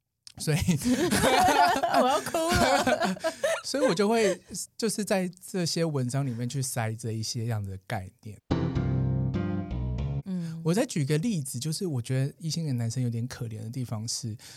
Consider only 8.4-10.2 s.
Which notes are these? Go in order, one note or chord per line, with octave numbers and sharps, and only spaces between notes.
F2 C3 E3
C2 G2 C3 F3
G2 F3
B1
C#2